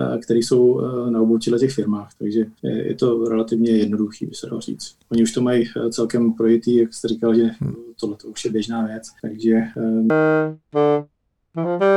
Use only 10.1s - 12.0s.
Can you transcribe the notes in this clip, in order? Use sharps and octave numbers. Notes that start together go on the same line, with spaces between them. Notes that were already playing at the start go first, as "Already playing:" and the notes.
Already playing: D#3
D3
E3
F3
G3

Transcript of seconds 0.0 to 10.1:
které jsou na obou těch firmách. Takže je to relativně jednoduchý, by se dalo říct. Oni už to mají celkem projitý, jak jste říkal, že hmm. tohle to už je běžná věc, takže